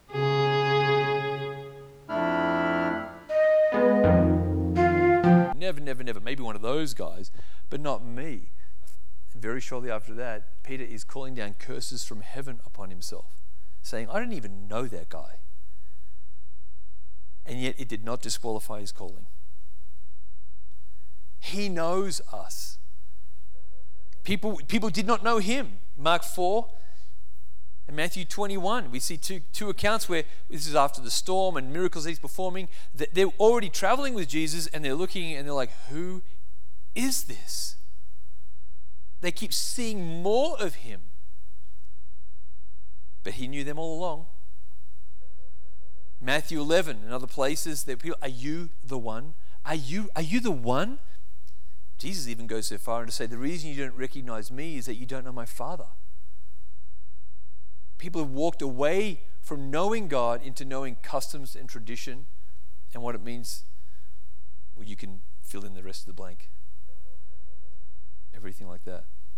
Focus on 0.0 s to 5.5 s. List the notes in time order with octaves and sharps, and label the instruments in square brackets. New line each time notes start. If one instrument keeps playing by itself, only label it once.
[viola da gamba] C#3 G#4
[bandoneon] F2 A3 D4 E4 B5 F6
[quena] D#5
[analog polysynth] G#3 B3
F2 D#3
[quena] F4
[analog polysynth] F3 [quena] G5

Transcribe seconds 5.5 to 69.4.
Never, never, never. Maybe one of those guys, but not me. Very shortly after that, Peter is calling down curses from heaven upon himself, saying, I don't even know that guy. And yet it did not disqualify his calling. He knows us. People, people did not know him. Mark 4, and Matthew 21, we see two, two accounts where this is after the storm and miracles he's performing. They're already traveling with Jesus and they're looking and they're like, Who is this? They keep seeing more of him. But he knew them all along. Matthew 11 and other places, that people, are you the one? Are you, are you the one? Jesus even goes so far as to say, the reason you don't recognize me is that you don't know my Father. People have walked away from knowing God into knowing customs and tradition and what it means. Well, you can fill in the rest of the blank. Everything like that.